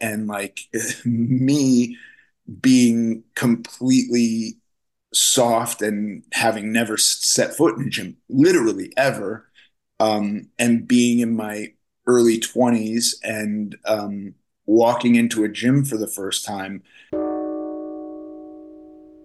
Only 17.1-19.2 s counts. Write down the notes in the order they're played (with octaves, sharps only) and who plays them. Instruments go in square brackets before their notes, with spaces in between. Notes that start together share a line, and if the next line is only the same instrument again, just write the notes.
[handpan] D#4 F#4 G#4 D5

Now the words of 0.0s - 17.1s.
and like me being completely soft and having never set foot in a gym literally ever um, and being in my early 20s and um, walking into a gym for the first time